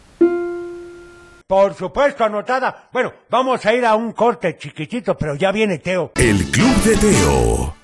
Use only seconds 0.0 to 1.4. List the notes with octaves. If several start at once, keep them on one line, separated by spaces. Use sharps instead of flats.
F4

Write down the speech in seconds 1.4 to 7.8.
Por supuesto, anotada. Bueno, vamos a ir a un corte chiquitito, pero ya viene Teo. El Club de Teo.